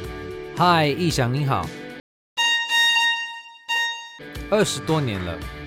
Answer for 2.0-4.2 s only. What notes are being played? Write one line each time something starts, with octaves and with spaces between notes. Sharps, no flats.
A#5
A#5
A#5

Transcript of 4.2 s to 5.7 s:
二十多年了，